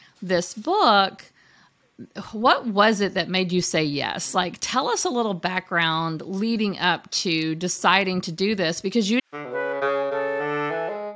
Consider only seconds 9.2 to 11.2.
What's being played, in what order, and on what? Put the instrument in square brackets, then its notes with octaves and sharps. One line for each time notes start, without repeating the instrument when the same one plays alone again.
[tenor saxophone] D3
B2
[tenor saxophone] C#3 [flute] B4
[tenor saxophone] C#3 [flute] G#4
[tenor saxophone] C#3 [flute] A4
[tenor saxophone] D3
E3
G#3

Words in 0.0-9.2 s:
this book what was it that made you say yes? Like, tell us a little background leading up to deciding to do this because you